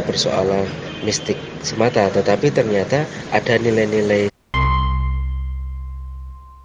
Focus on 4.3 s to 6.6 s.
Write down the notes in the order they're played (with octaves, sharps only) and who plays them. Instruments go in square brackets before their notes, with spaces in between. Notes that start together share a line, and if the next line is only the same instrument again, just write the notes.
[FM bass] C2 [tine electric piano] C6